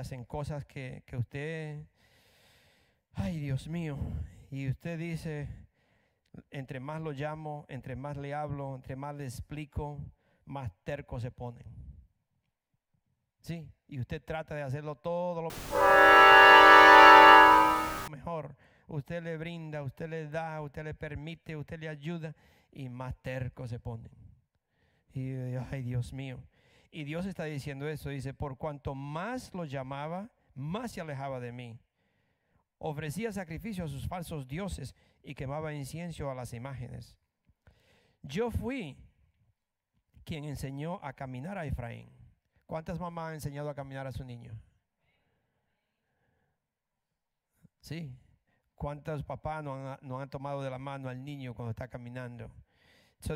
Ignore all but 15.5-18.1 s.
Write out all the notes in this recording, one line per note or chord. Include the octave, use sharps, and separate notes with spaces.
D#4 G4 A4 B4 C#5 D5